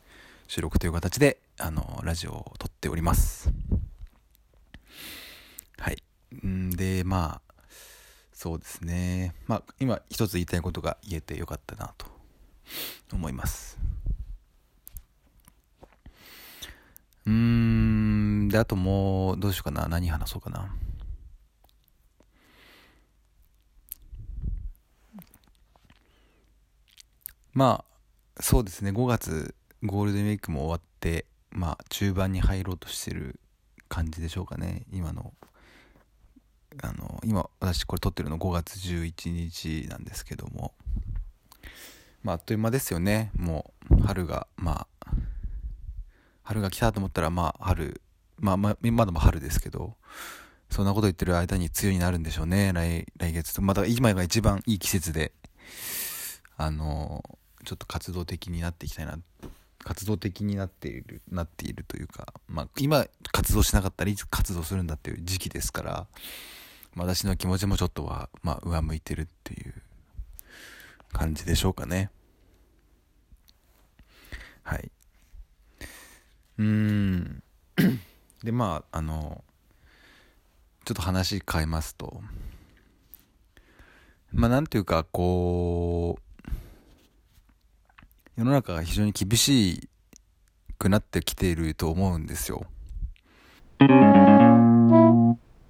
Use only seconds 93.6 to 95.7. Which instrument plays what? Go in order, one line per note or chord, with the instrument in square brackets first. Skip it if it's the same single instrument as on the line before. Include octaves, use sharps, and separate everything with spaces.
[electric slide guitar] C#3
[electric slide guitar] C3 [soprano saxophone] C#4
[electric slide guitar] G#2
G2
G#2
A#2
[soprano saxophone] E4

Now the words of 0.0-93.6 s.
収録という形で、あの、ラジオを撮っております。はい。んで、まあ、そうですね。まあ、今一つ言いたいことが言えてよかったなと思います。うーん、で、あともう、どうしようかな。何話そうかな。ま あ、そうですね、5月、ゴールデンウィークも終わって、まあ、中盤に入ろうとしてる 感じでしょうかね今の あの今私これ撮ってるの5月11日なんですけども まああっという間ですよね。もう春がまあ春が来たと思ったらまあ春まあまあまだも春ですけどそんなこと言ってる間に梅雨になるんでしょうね。来来月と。また今が一番いい季節であのちょっと活動的になっていきたいな。活動的になっている、なっているというか、まあ、今活動しなかったらいつ活動するんだっていう時期ですから、私の気持ちもちょっとは、まあ、上向いてるっていう感じでしょうかね。はい。うん。で、まあ、あの、ちょっと話変えますと、まあ、なんていうか、こう、世の中が非常に厳しくなってきていると思うんですよ。